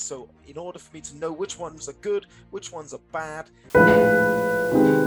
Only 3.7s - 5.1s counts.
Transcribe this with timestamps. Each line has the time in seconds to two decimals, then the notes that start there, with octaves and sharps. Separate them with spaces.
3.75 A#1 A2 F3 G#3 B4
4.72 C3 D#3 G#3 C4